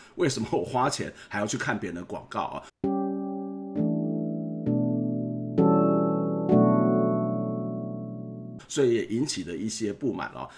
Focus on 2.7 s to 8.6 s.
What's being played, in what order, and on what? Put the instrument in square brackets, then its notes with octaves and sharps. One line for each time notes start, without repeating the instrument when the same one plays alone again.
[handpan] G3 C#4 G4
E3 A3 D4
B2 A3 D4
E3 G3 C#4 F#4 A4
B2 F#3 A3 D4 F#4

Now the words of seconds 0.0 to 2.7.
为什么我花钱还要去看别人的广告啊？